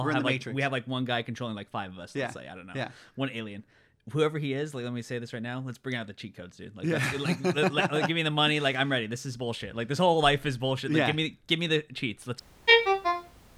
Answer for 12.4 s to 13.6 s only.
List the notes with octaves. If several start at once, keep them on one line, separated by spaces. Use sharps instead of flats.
A#4
G4
F4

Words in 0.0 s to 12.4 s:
we're have like Matrix. we have like one guy controlling like five of us. Yeah, Let's say I don't know. yeah. One alien. Whoever he is, like let me say this right now. Let's bring out the cheat codes, dude. Like, Yeah. like, let- let- like, give me the money. Like, I'm ready. This is bullshit. Like, this whole life is bullshit. Like, Yeah. give me, give me the cheats. Let's